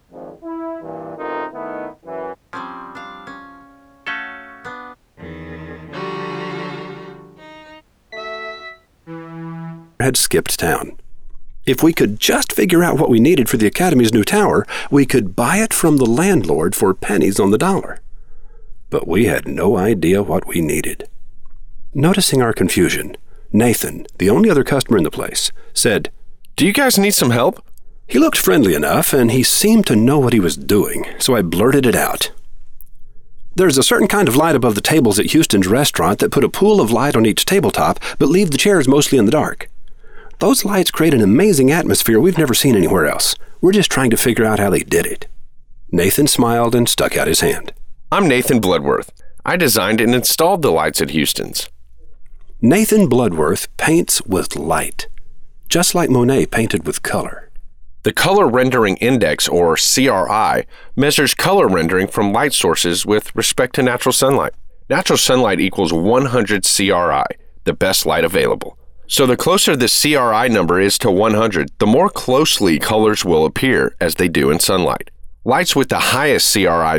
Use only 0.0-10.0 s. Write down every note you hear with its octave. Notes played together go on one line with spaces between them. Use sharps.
G#1 F2
E4
G2 A#2 E3
A1 C3 D#4 F4 A#4
D#3 A3 B3 D#4 E4
F#2 E3
F3 G3 C4 C#4
D4 F5
C#4
A3 C#4 F#4 A4 C#5 F5
B3 D4
E2 D#3
D3 F3 G3 F#4 A#5
D#4
A3 F#4 E5 B6
E3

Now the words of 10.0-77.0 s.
had skipped town. If we could just figure out what we needed for the Academy's new tower, we could buy it from the landlord for pennies on the dollar. But we had no idea what we needed. Noticing our confusion, Nathan, the only other customer in the place, said, Do you guys need some help? He looked friendly enough, and he seemed to know what he was doing, so I blurted it out. There's a certain kind of light above the tables at Houston's restaurant that put a pool of light on each tabletop, but leave the chairs mostly in the dark. Those lights create an amazing atmosphere we've never seen anywhere else. We're just trying to figure out how they did it. Nathan smiled and stuck out his hand. I'm Nathan Bloodworth. I designed and installed the lights at Houston's. Nathan Bloodworth paints with light, just like Monet painted with color. The Color Rendering Index, or CRI, measures color rendering from light sources with respect to natural sunlight. Natural sunlight equals 100 CRI, the best light available. So the closer the CRI number is to 100, the more closely colors will appear as they do in sunlight. Lights with the highest CRI